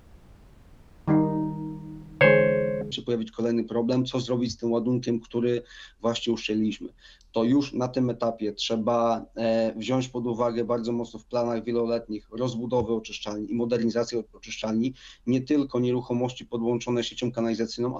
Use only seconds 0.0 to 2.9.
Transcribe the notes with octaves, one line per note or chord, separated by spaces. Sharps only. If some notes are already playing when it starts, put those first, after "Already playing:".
D#3 G3 D#4
D3 E3 G#3 C5 C#5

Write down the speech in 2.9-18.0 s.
się pojawić kolejny problem, co zrobić z tym ładunkiem, który właśnie uszczelniliśmy. To już na tym etapie trzeba e, wziąć pod uwagę bardzo mocno w planach wieloletnich rozbudowę oczyszczalni i modernizację oczyszczalni, nie tylko nieruchomości podłączone siecią kanalizacyjną,